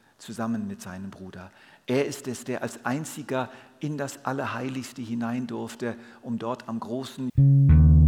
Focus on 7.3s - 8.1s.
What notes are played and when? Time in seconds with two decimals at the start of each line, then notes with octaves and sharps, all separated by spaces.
7.38 C#3
7.69 D#2